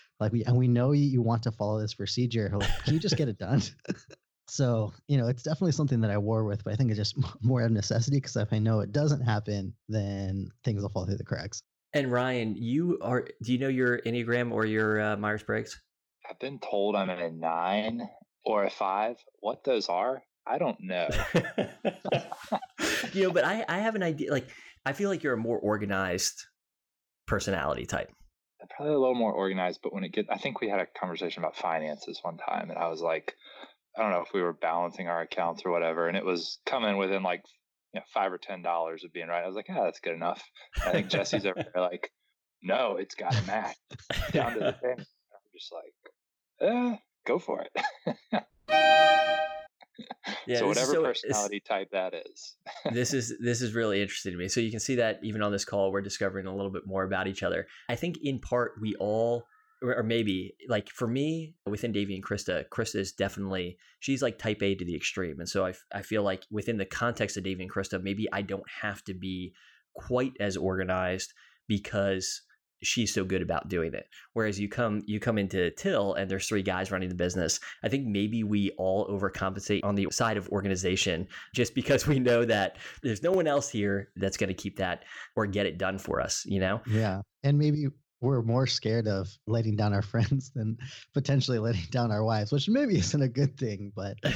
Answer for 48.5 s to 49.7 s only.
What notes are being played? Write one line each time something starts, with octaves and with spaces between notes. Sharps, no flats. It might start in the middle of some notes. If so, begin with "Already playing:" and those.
D#5 G5